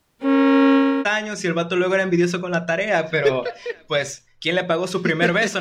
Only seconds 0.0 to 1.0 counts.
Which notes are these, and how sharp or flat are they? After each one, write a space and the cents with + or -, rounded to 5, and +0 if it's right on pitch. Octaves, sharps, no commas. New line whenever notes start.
C#4 -25 A#4 +0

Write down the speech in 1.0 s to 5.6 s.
años y el vato luego era envidioso con la tarea, pero pues, ¿quién le pagó su primer beso?